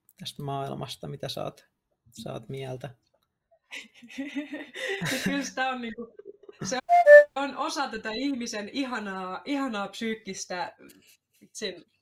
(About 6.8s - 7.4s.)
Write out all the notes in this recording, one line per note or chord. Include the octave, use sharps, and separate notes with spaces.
F5
D5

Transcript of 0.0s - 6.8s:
tästä maailmasta, mitä saat, saat mieltä? Kyllä sitä on niin kuin se